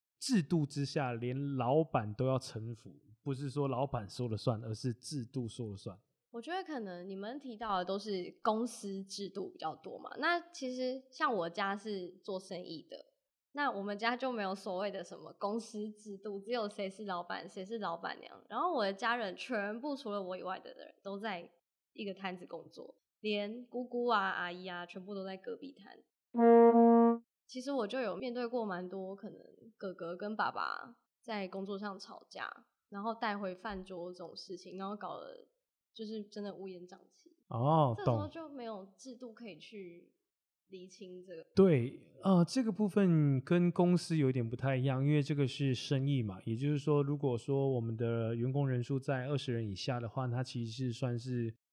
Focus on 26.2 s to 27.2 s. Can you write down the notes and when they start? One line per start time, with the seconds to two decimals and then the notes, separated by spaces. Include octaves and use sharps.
26.37 A#3
26.73 A#3